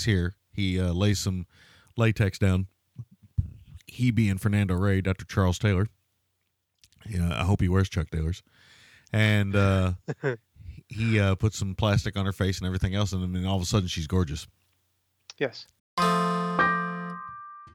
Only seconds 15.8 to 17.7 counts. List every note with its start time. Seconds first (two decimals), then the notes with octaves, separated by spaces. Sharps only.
15.98 F3 A3 C6 D#6
16.59 D6 G6 A#6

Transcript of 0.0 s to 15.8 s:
here he uh, lays some latex down. He being Fernando Rey, Dr. Charles Taylor. Yeah, I hope he wears Chuck Taylors. And uh, he uh, puts some plastic on her face and everything else, and then all of a sudden she's gorgeous. Yes.